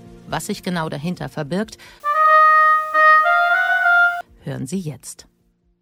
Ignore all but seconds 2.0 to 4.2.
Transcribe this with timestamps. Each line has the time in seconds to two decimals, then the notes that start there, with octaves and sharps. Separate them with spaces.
2.05 D5
2.14 D#5
2.25 D#5
2.94 D#5
3.25 F5
3.50 F5
3.54 F#5
3.69 F#5
3.80 F#5
3.84 F5